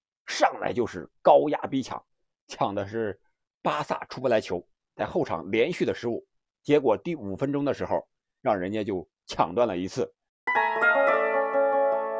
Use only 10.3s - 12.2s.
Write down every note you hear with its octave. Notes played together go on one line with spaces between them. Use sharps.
B5
A3 G#5 A#5
A3
D#5 F5
C#4
D5 E5
A3
C#4
C#4
C#4
A3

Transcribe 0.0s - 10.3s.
上来就是高压逼抢，抢的是巴萨出不来球，在后场连续的失误，结果第五分钟的时候，让人家就。抢断了一次，